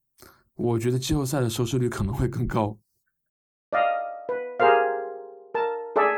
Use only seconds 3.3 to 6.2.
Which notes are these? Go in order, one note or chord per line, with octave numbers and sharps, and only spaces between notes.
D5 D#5 F5
B4
G4 G#4 A#4 C5 F5
A#4 A5
G#4 A4 D5 E5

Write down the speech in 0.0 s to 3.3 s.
我觉得季后赛的收视率可能会更高。